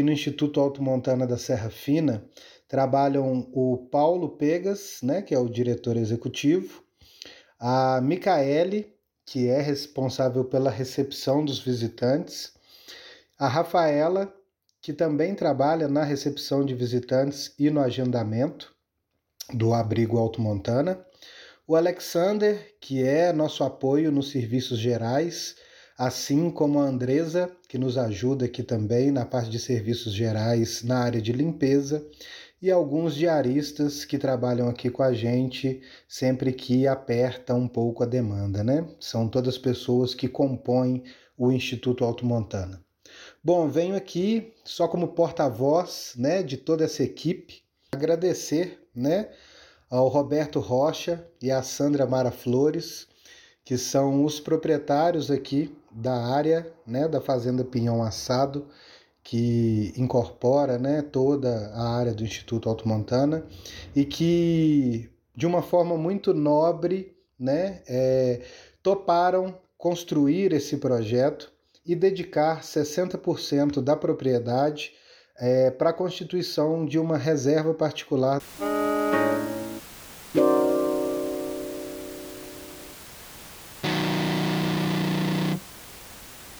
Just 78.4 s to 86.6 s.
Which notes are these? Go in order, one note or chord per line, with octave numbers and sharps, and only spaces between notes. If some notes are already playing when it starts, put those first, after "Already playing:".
G#3 D4
A2 C#4 D#4
C#4 D#4 F#4 A#4 C5 D5
D#3 F#3